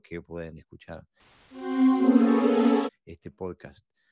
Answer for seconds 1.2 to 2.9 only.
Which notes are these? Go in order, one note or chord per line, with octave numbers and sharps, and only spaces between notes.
C4 F#4 C5
A#3 B3 C#4 G#4 A4